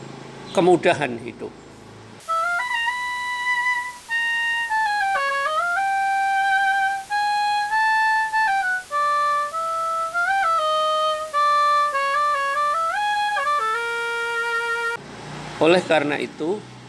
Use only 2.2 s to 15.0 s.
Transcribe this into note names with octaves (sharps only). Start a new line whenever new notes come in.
E5
F5
B5
B5
A#5
B5
A#5
A5
G#5
G5
C#5
C#5
D#5
F5
G5
G#5
A5
A5
G5
F#5
D5
E5
F5
G5
E5
D#5
D5
C#5
D5
C#5
D5
E5
G#5
G#5
G#5
C#5
D5
A4
A#4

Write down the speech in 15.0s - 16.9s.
Oleh karena itu,